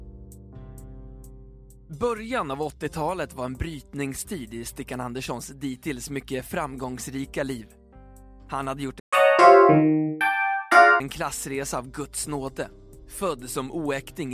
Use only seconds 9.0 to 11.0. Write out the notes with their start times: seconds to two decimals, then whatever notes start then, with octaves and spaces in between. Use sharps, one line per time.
9.12 C#5 D#5 F#5 A5 A#5
9.39 F4 G4 C5 C#5 E5 F5
9.69 D#3
10.21 G5 A5 D6
10.71 F4 G#4 D5 F5 F#5 A#5